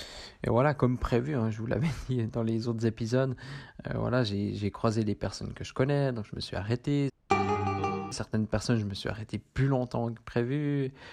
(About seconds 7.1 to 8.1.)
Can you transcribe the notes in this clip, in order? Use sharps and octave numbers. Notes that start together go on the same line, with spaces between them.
G2 G4
G#4
G2
G4
D#3
G4